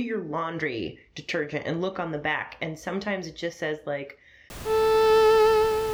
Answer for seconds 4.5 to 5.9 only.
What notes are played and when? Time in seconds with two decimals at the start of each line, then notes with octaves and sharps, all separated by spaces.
4.68 A4